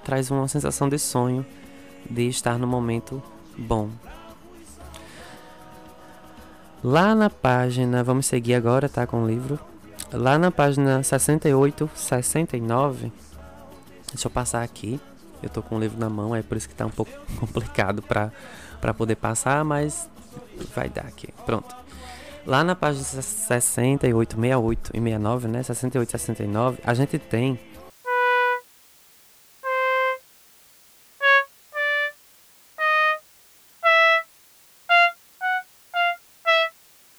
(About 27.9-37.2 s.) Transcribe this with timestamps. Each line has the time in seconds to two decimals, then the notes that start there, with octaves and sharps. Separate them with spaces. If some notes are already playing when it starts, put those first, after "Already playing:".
28.07 B4
29.66 C5
31.22 C#5
31.75 D5
32.80 D#5
33.85 E5
34.90 F5
35.42 F#5
35.95 F5
36.47 E5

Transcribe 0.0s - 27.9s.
Traz uma sensação de sonho de estar no momento bom, Lá na página, vamos seguir agora, tá, com o livro. Lá na página 68, 69, deixa eu passar aqui. Eu tô com o livro na mão, é por isso que tá um pouco complicado pra, pra poder passar, mas vai dar aqui. Pronto. Lá na página 68, 68 e 69, né? 68 e 69, a gente tem